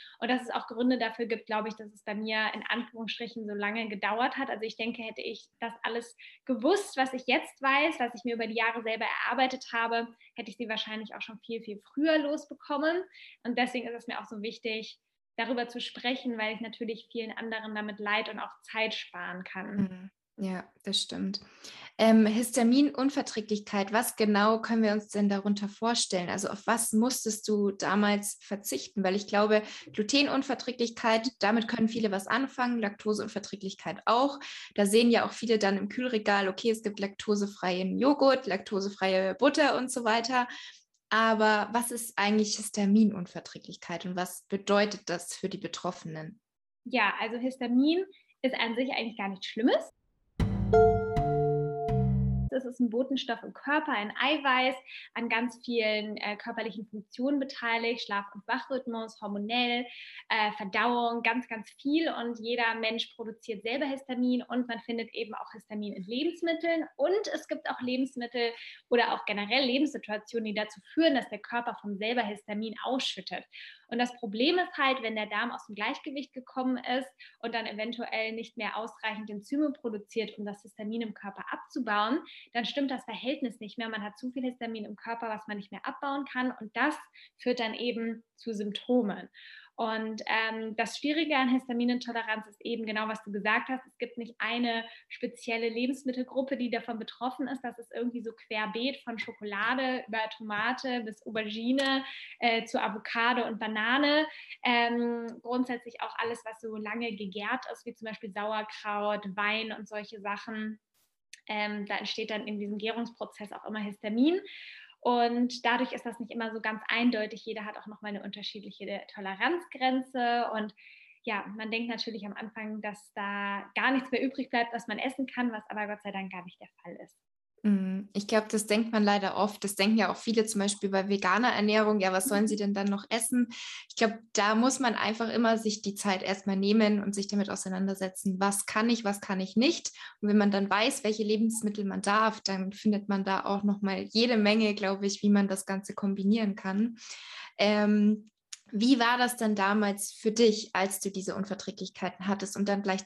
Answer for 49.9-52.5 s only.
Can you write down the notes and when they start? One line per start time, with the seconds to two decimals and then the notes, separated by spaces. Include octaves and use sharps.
50.40 A1 G2
50.73 A4 F5
51.17 D3
51.88 C2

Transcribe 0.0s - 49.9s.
und dass es auch Gründe dafür gibt, glaube ich, dass es bei mir in Anführungsstrichen so lange gedauert hat. Also ich denke, hätte ich das alles gewusst, was ich jetzt weiß, was ich mir über die Jahre selber erarbeitet habe, hätte ich sie wahrscheinlich auch schon viel, viel früher losbekommen. Und deswegen ist es mir auch so wichtig, darüber zu sprechen, weil ich natürlich vielen anderen damit Leid und auch Zeit sparen kann. Mhm. Ja, das stimmt. Ähm, Histaminunverträglichkeit, was genau können wir uns denn darunter vorstellen? Also auf was musstest du damals verzichten? Weil ich glaube, Glutenunverträglichkeit, damit können viele was anfangen, Laktoseunverträglichkeit auch. Da sehen ja auch viele dann im Kühlregal, okay, es gibt laktosefreien Joghurt, laktosefreie Butter und so weiter. Aber was ist eigentlich Histaminunverträglichkeit und was bedeutet das für die Betroffenen? Ja, also Histamin ist an sich eigentlich gar nichts Schlimmes.